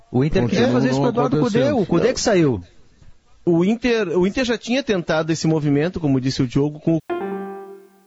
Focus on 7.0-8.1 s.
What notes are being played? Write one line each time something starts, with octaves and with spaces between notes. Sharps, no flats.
F4
G3
G3